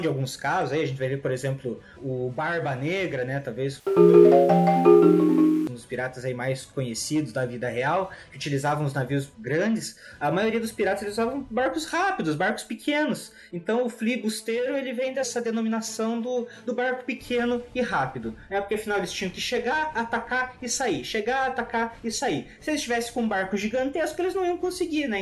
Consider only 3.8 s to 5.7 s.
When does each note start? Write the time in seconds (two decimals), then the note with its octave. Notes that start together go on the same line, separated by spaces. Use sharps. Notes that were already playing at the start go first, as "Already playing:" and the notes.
3.87 G4
3.96 F3 F4 G#4
4.09 A#4
4.14 F4 G#4
4.23 C4 D#5
4.32 C#5 F5
4.49 F3 D#5 G5
4.67 D#5 G5
4.76 C4
4.85 F4 G#4
5.02 F3 D#4 G4
5.20 D#4
5.29 C4
5.38 D#4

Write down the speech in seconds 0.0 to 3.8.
de alguns casos, aí a gente vai ver, por exemplo, o Barba Negra, né, talvez